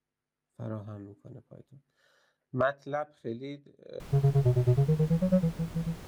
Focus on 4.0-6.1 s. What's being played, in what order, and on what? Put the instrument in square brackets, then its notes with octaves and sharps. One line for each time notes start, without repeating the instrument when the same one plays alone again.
[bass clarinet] C#3
C#3
C#3
B2
B2
B2
C#3
D#3
D#3
E3
F#3
F#3
E3
E3
E3
E3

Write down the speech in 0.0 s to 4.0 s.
فراهم می‌کنه پایتون. مطلب خیلی